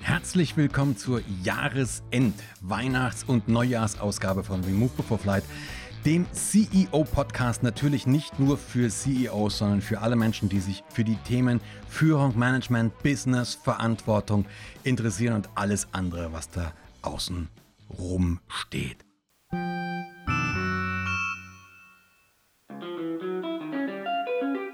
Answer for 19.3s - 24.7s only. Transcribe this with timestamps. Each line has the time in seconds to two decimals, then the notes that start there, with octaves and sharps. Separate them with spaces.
19.53 F3 G5
20.27 F2 B2 D#3 D4 E6 D7 E7
20.53 F#2 F#3 F#4
21.06 C#6 F6 E7
22.70 C#2
22.82 F3
22.98 E3
23.21 F#3
23.43 E4
23.61 D#3
23.72 C#4
23.88 G3
24.06 F5
24.27 B4
24.41 C#4
24.55 G4